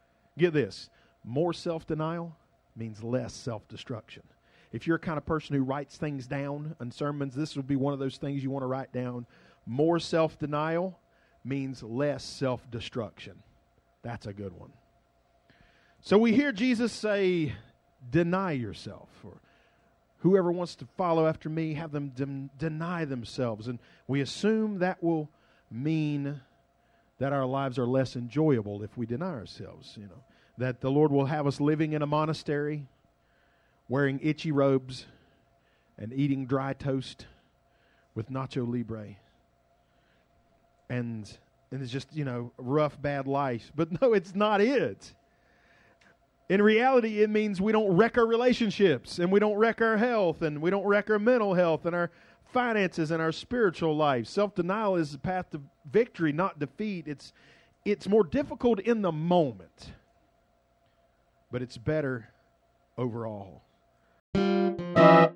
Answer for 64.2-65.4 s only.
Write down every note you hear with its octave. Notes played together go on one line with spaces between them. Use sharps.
G3 F4
F3
E3 F3 C4 C#4 D#5 E5